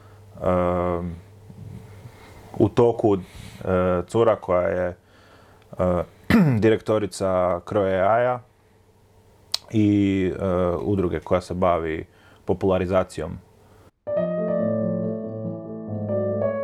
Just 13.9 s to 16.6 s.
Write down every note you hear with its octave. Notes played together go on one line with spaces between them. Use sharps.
D5
F3 D#5
A3
D5
A2
F3
A3
A2
E3
A3
G#2
F#3 D5
A3
C#5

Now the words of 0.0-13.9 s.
e, u toku e, cura koja je e, direktorica Kroje AI-a i udruge koja se bavi popularizacijom